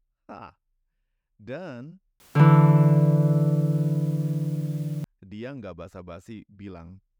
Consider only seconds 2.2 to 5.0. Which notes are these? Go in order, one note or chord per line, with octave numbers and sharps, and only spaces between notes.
D3 E3